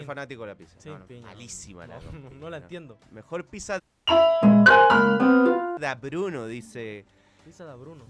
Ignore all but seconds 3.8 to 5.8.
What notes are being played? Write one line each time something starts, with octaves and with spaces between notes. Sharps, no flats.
E4 B5 F7
A#2 G#3
A#4 C5 G#5 F#6
C#2 A#3 B5 F6
B3 C4
F4